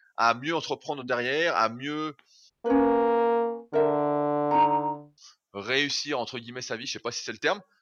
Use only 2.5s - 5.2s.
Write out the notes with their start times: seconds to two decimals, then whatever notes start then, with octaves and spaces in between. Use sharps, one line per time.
2.66 A#3 C#4 B4
3.73 D3 A#4 E5
4.51 D#4 A#5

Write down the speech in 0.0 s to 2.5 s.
à mieux entreprendre derrière, à mieux